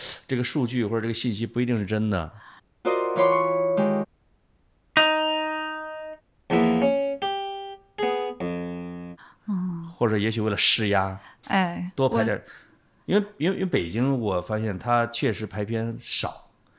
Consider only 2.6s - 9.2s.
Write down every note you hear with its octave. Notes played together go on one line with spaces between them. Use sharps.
F4 F#4 A#4 C5 D5 D#5
E3 F4 C#5 B5 C6 D6
C#6
D#3 G#3 G4
D#4
E2 F3 A#3 B3 E5
C#4
G4
B3 G#4
F2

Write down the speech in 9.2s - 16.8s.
嗯，或者也许为了施压，哎，多拍点，因为因为因为北京我发现它确实排片少，